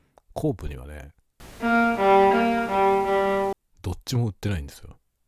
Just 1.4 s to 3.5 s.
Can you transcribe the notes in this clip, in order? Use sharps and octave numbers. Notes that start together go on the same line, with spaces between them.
A#3
G3
A#3
G3
G3